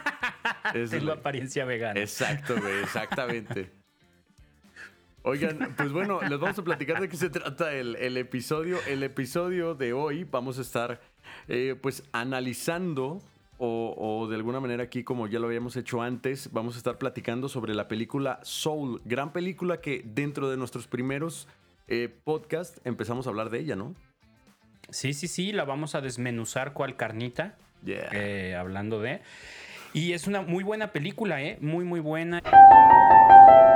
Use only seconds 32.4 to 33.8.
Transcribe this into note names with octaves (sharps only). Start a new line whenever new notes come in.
G5
A5
A#5
A5
G5
E5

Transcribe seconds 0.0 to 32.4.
Es Tengo la- apariencia vegana. exacto, güey, exactamente. Oigan, pues bueno, les vamos a platicar de qué se trata el, episodio. El episodio de hoy vamos a estar eh, pues analizando o, de alguna manera aquí, como ya lo habíamos hecho antes, vamos a estar platicando sobre la película Soul, gran película que dentro de nuestros primeros eh, podcasts empezamos a hablar de ella, ¿no? Sí, sí, sí, la vamos a desmenuzar cual carnita, eh, hablando de... Y es una muy buena película, ¿eh? Muy, muy buena.